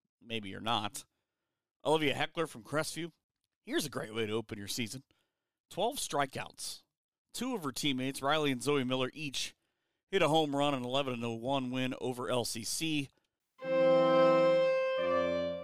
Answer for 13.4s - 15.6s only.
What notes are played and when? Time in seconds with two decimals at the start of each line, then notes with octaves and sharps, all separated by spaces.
13.63 E3 F#3 C4 C5
14.97 F2 F3 D5